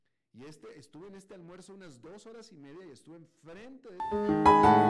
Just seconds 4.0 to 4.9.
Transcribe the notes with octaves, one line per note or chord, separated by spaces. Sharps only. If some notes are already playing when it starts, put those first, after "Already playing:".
Already playing: A5
G#3
D#3
G#3 G#5 B5
A2 F#5 A5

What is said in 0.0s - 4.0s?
y este, estuve en este almuerzo unas dos horas y media y estuve enfrente de